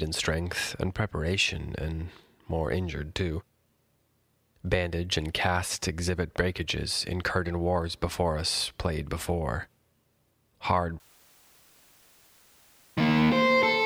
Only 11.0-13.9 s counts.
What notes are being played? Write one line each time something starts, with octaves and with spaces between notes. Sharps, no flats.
D#3 A#3
C5
A4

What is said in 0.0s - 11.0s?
and strength and preparation, and more injured too. Bandage and cast exhibit breakages incurred in wars before us, played before. Hard